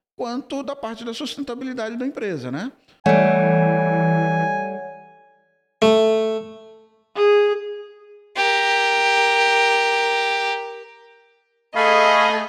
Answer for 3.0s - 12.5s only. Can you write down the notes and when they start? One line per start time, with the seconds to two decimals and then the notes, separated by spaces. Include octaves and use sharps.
3.06 E3 G3 A3 C#5 F#5 G#5
5.82 A3
7.16 G#4
8.36 G4 A#4
11.75 A3 G#4 D#5 F5 B5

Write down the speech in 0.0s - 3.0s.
quanto da parte da sustentabilidade da empresa, né?